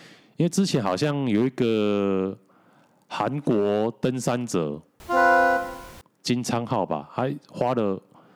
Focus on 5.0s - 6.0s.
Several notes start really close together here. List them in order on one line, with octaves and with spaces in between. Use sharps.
F4 C4 B4